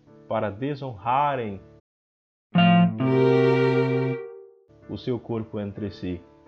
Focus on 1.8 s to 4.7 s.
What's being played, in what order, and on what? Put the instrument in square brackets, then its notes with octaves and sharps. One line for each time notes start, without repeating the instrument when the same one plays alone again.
[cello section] A2 [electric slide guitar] F3 F5
[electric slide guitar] C3 [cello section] F#4 G4 A#4